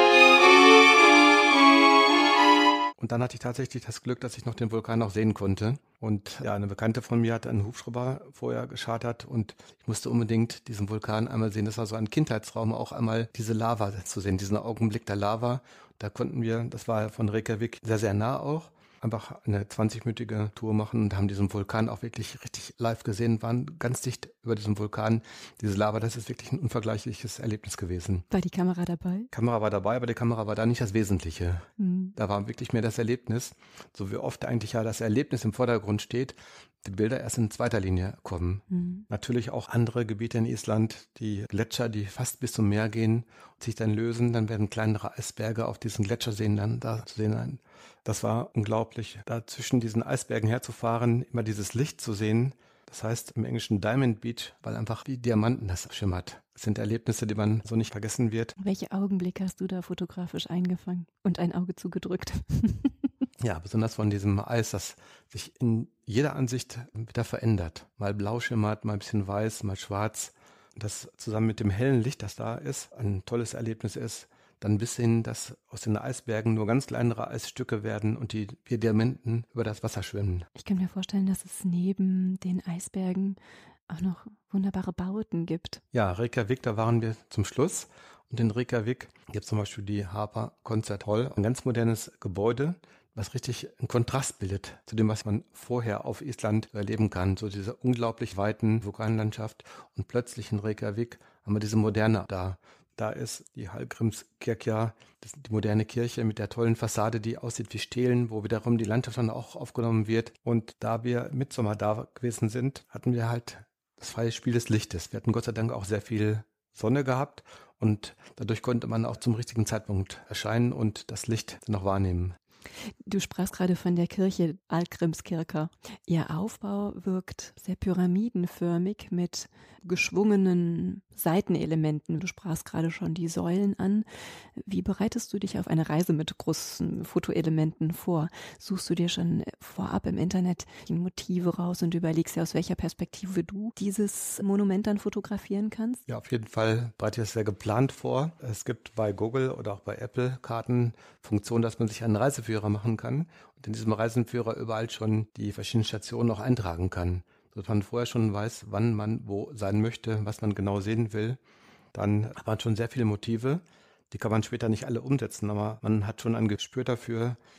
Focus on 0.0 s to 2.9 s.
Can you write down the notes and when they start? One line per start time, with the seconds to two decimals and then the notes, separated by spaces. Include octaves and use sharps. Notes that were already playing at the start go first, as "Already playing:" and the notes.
Already playing: C4 F4 G#4
0.11 D#6
0.39 C#4 F#4 A4 D6
0.96 D4 F4 G#4
1.52 C#4 E4 G#4 C#6
2.09 D4 F4 G#4
2.36 B5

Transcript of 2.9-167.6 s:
Und dann hatte ich tatsächlich das Glück, dass ich noch den Vulkan auch sehen konnte. Und ja, eine Bekannte von mir hatte einen Hubschrauber vorher geschartert und ich musste unbedingt diesen Vulkan einmal sehen. Das war so ein Kindheitsraum, auch einmal diese Lava zu sehen, diesen Augenblick der Lava. Da konnten wir, das war von Reykjavik sehr, sehr nah auch einfach eine 20-minütige Tour machen und haben diesen Vulkan auch wirklich richtig live gesehen, waren ganz dicht über diesem Vulkan. Diese Lava, das ist wirklich ein unvergleichliches Erlebnis gewesen. War die Kamera dabei? Kamera war dabei, aber die Kamera war da nicht das Wesentliche. Mhm. Da war wirklich mehr das Erlebnis, so wie oft eigentlich ja das Erlebnis im Vordergrund steht, die Bilder erst in zweiter Linie kommen. Mhm. Natürlich auch andere Gebiete in Island, die Gletscher, die fast bis zum Meer gehen und sich dann lösen, dann werden kleinere Eisberge auf diesen Gletscherseen dann da zu sehen sein. Das war unglaublich, da zwischen diesen Eisbergen herzufahren, immer dieses Licht zu sehen. Das heißt im Englischen Diamond Beach, weil einfach wie Diamanten das schimmert. Das sind Erlebnisse, die man so nicht vergessen wird. Welche Augenblicke hast du da fotografisch eingefangen und ein Auge zugedrückt? ja, besonders von diesem Eis, das sich in jeder Ansicht wieder verändert. Mal blau schimmert, mal ein bisschen weiß, mal schwarz. Das zusammen mit dem hellen Licht, das da ist, ein tolles Erlebnis ist dann bis hin, dass aus den Eisbergen nur ganz kleinere Eisstücke werden und die vier Diamanten über das Wasser schwimmen. Ich kann mir vorstellen, dass es neben den Eisbergen auch noch wunderbare Bauten gibt. Ja, Reykjavik, da waren wir zum Schluss. Und in Reykjavik gibt es zum Beispiel die Harper Concert Hall, ein ganz modernes Gebäude, was richtig einen Kontrast bildet zu dem, was man vorher auf Island erleben kann. So diese unglaublich weiten Vulkanlandschaft und plötzlich in Reykjavik haben wir diese Moderne da, da ist die Hallgrimskirche, die moderne Kirche mit der tollen Fassade, die aussieht wie Stelen, wo wiederum die Landschaft dann auch aufgenommen wird. Und da wir mit Sommer da gewesen sind, hatten wir halt das freie Spiel des Lichtes. Wir hatten Gott sei Dank auch sehr viel Sonne gehabt und dadurch konnte man auch zum richtigen Zeitpunkt erscheinen und das Licht noch wahrnehmen. Du sprachst gerade von der Kirche Altgrimskirche. Ihr Aufbau wirkt sehr pyramidenförmig mit geschwungenen Seitenelementen. Du sprachst gerade schon die Säulen an. Wie bereitest du dich auf eine Reise mit großen Fotoelementen vor? Suchst du dir schon vorab im Internet die Motive raus und überlegst dir, aus welcher Perspektive du dieses Monument dann fotografieren kannst? Ja, auf jeden Fall bereite ich das sehr geplant vor. Es gibt bei Google oder auch bei Apple Karten Funktion, dass man sich einen Reiseführer machen kann und in diesem Reiseführer überall schon die verschiedenen Stationen auch eintragen kann dass man vorher schon weiß, wann man wo sein möchte, was man genau sehen will. Dann hat man schon sehr viele Motive. Die kann man später nicht alle umsetzen, aber man hat schon ein Gespür dafür,